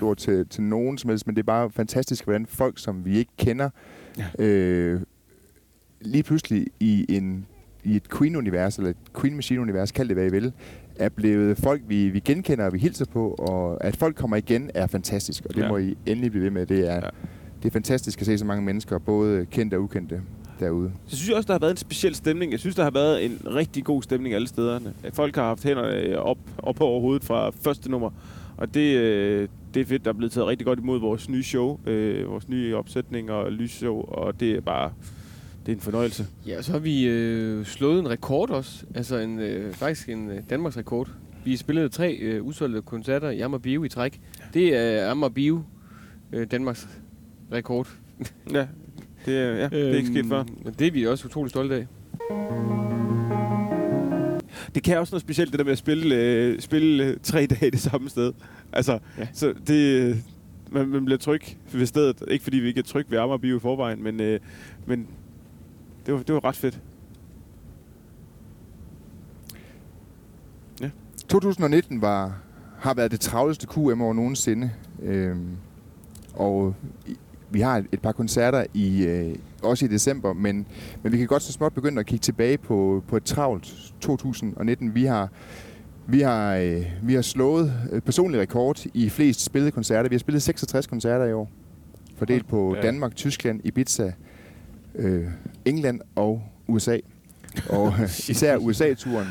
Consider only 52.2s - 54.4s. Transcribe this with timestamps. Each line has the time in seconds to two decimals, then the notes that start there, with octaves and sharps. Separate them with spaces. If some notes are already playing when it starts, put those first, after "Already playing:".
Already playing: A#4
52.30 G#3
52.50 A#2
52.70 G#3
52.91 A#2
53.10 A#2
53.30 G#3 G#4
53.51 G#3
53.71 F3 D#4
53.91 C#3
54.11 F3 D#4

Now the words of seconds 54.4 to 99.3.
Det kan også noget specielt, det der med at spille, øh, spille øh, tre dage det samme sted. Altså, ja. så det, man, man bliver tryg ved stedet. Ikke fordi vi ikke er tryg ved Amager Bio i forvejen, men, øh, men det, var, det var ret fedt. Ja. 2019 var, har været det travleste QM over nogensinde. Øhm, og vi har et, et par koncerter i øh, også i december, men, men vi kan godt så småt begynde at kigge tilbage på, på et travlt 2019. Vi har vi har, øh, vi har slået øh, personlig rekord i flest spillede koncerter. Vi har spillet 66 koncerter i år. Fordelt på ja. Danmark, Tyskland, Ibiza, øh, England og USA. Og øh, især USA-turen